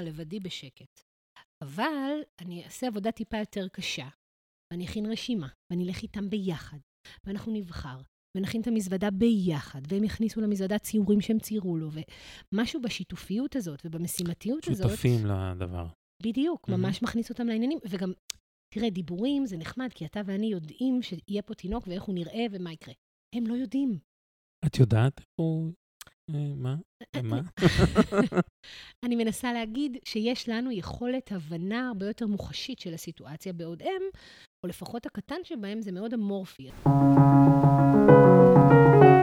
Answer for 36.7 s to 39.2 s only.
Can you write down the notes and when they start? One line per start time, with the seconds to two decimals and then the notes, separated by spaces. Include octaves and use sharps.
36.86 C#3
37.01 C#4
37.17 C#3
37.32 C#4
37.47 C#3
37.63 C#3
37.78 C#4
37.94 G#3
38.08 C#3 B4
38.24 F#3
38.39 B3
38.56 C#3
38.70 C#3 A#4
38.85 C#3
38.93 G#4
39.01 C#3 F#4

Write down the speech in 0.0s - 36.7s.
לבדי בשקט. אבל אני אעשה עבודה טיפה יותר קשה, ואני אכין רשימה, ואני אלך איתם ביחד, ואנחנו נבחר, ונכין את המזוודה ביחד, והם יכניסו למזוודה ציורים שהם ציירו לו, ומשהו בשיתופיות הזאת ובמשימתיות הזאת... שותפים לדבר. בדיוק, מהמם. ממש מכניס אותם לעניינים, וגם, תראה, דיבורים זה נחמד, כי אתה ואני יודעים שיהיה פה תינוק ואיך הוא נראה ומה יקרה. הם לא יודעים. את יודעת הוא... אה, מה? מה? אני מנסה להגיד שיש לנו יכולת הבנה הרבה יותר מוחשית של הסיטואציה, בעוד הם, או לפחות הקטן שבהם, זה מאוד אמורפי.